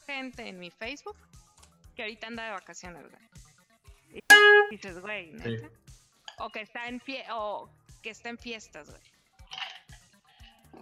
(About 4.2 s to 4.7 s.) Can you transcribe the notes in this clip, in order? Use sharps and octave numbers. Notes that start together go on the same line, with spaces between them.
G#4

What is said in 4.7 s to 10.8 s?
dices, güey, ¿neta? O que está en fie o que está en fiestas, güey.